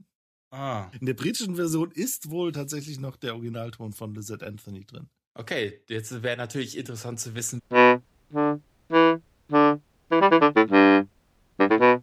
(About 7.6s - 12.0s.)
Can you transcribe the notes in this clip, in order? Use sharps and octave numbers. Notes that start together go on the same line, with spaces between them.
B2
D3
E3
D3
E3
G3
E3
D3
A2
G2
G2
A2
B2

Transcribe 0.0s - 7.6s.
ah, In der britischen Version ist wohl tatsächlich noch der Originalton von Lizette Anthony drin. okay. Jetzt wäre natürlich interessant zu wissen,